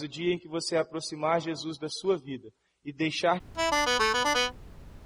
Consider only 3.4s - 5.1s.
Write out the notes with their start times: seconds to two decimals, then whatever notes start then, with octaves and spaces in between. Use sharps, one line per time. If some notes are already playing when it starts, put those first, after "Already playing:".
3.57 E4
3.72 D4
3.86 B3
3.99 A3
4.14 B3
4.24 D4
4.35 B3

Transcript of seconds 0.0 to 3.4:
o dia em que você aproximar Jesus da sua vida e deixar